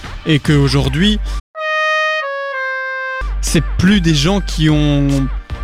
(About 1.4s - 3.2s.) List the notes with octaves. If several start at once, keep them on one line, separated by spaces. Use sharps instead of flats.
D#5
C#5
C5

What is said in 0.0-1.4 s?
Et qu'aujourd'hui,